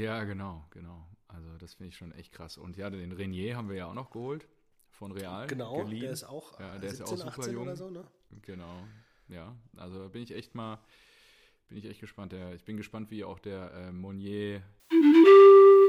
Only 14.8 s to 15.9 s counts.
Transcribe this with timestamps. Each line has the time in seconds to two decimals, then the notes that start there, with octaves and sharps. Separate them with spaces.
14.91 E4
15.01 D4
15.13 E4
15.24 G4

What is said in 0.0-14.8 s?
Ja, genau, genau. Also das finde ich schon echt krass. Und ja, den Renier haben wir ja auch noch geholt von Real. Genau, geliehen. der ist auch, ja, der 17, ist auch super jung. oder so, ne? Genau, ja. Also bin ich echt mal, bin ich echt gespannt. Der, ich bin gespannt, wie auch der äh, Monnier